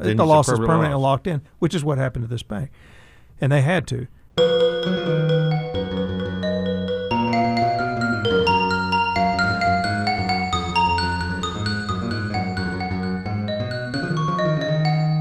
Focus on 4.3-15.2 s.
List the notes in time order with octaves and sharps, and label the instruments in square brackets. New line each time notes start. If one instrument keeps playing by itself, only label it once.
[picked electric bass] F3 [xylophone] B4
[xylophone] B4
[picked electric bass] F#3 [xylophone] B4
[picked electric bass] F3
[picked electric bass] D#3 [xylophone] B4
[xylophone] B4
F#5
[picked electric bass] F#2 [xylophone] B4
[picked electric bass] F#2
[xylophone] B4
[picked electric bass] F#2
[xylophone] B4
[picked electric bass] F#2
[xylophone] D#5
B4
B4
[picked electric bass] A#2 [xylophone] A#5
[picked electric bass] A#2
[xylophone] F5
[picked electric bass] A#2
[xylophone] F5
[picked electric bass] B2
[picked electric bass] B2 [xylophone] F6
[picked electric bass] A#2 [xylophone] F6
[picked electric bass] G#2
[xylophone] A#4
[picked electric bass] F#2
F2
[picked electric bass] F#2 [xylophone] A#5
[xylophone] F6
A#5
[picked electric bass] F#2 [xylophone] F5
[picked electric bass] F#2
[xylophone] F6
[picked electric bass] G#2
F#2
[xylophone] F5
[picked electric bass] F#2
[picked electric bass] G#2 [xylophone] F#6
[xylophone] F#5
[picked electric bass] F#2
[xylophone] F#5
[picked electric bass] F2 [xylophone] D#6
[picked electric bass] F2
[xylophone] A#5
[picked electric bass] F2
[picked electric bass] F2 [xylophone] F#6
[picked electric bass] F2 [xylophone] F#6
[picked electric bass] F#2
[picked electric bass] F2 [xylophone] D#6
[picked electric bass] G#2
[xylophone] F#6
[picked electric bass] F#2 [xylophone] D#6
[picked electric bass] A#2
[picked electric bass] G#2 [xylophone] F#6
[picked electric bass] G#2
[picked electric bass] F#2 [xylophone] F#5
[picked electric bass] F#2 [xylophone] F#6
[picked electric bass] F2
F#2
[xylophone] F#5
[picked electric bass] F#2
[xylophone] F#6
[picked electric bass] G#2 [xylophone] F#5
[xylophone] D#5
[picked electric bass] B2
[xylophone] F#6
[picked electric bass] C#3 [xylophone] F#6
[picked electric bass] F3
D#3
[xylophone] C#6
[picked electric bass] F3
[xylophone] D#5
[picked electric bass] D#3
[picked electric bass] C#3 [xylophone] D#5
[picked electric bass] D#3
[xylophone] F#5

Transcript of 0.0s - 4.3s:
then The loss is permanent permanent and locked in, which is what happened to this bank, and they had to